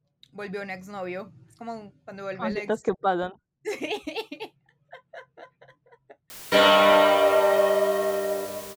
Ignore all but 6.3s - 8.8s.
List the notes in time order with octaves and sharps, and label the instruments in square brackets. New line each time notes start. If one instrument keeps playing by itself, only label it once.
[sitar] G2 G3 A#4 [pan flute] D#5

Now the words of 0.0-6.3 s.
Volvió un exnovio. Es como cuando vuelve el ex. que pasan.